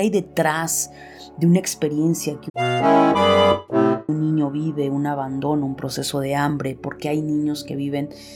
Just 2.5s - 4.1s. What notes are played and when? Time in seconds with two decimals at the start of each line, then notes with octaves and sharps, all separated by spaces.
2.57 B2 F5
2.81 D#3 G#3 C#4 E4
3.15 F#2 G3 B3 G#4 B5 D6
3.71 A2 C3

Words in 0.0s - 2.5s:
hay detrás de una experiencia que